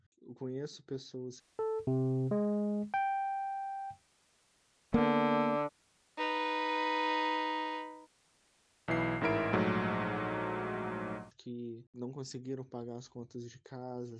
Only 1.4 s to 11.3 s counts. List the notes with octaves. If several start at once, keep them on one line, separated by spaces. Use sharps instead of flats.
A4
C3
G#3
G5
D3 A#3 B3
D#4 B4
B1 E3 E4 C7
A1 G#2 E4 A#4 E5 D7
A#1 G#2 F#3 A3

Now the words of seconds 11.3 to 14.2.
que não conseguiram pagar as contas de casa,